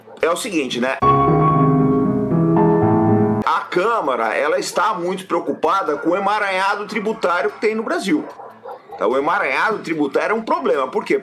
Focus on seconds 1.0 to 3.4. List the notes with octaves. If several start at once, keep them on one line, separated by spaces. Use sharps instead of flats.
C#2 C#6
D#3
C#6
C3
G#2
G#3
E3
G#3 A5
A2
G#3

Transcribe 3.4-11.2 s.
A Câmara ela está muito preocupada com o emaranhado tributário que tem no Brasil. Então, o emaranhado tributário é um problema. Por quê?